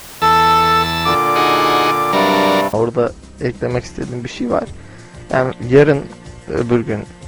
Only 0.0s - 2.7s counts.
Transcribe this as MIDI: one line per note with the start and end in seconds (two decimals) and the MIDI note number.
0.22 1.14 40
0.22 0.83 69
0.22 1.14 81
0.22 1.14 88
1.05 2.12 46
1.05 2.12 50
1.05 2.12 86
1.36 1.91 63
1.36 1.91 66
1.36 1.91 68
2.13 2.67 43
2.13 2.67 48
2.13 2.61 54
2.13 2.67 55
2.13 2.61 62
2.13 2.61 70